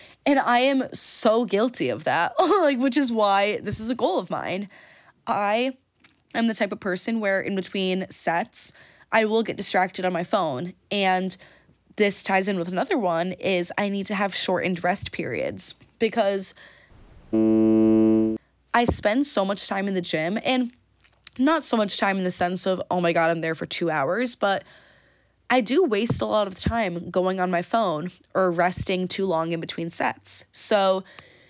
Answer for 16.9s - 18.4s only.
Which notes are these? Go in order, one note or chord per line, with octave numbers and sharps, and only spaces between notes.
A2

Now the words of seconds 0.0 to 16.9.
And I am so guilty of that, like which is why this is a goal of mine. I am the type of person where in between sets, I will get distracted on my phone and this ties in with another one is I need to have shortened rest periods because